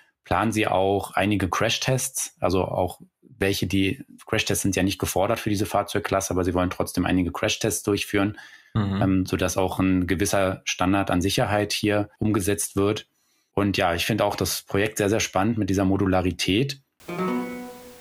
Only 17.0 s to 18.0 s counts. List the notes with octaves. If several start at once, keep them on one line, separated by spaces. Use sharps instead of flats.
F3
F#3
B3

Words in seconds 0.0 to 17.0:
planen sie auch einige Crash-Tests, also auch welche, die Crash-Tests sind ja nicht gefordert für diese Fahrzeugklasse, aber sie wollen trotzdem einige Crash-Tests durchführen, mhm. ähm, sodass auch ein gewisser Standard an Sicherheit hier umgesetzt wird. Und ja, ich finde auch das Projekt sehr, sehr spannend mit dieser Modularität.